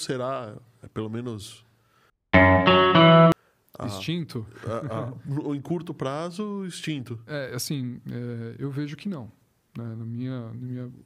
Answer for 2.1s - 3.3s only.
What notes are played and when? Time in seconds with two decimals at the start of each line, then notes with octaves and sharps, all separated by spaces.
2.34 F#2
2.67 F#3
2.95 E3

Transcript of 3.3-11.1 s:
a- Extinto? a- a- no- em curto prazo, extinto. É, assim, é, eu vejo que não. né? Na minha, na minha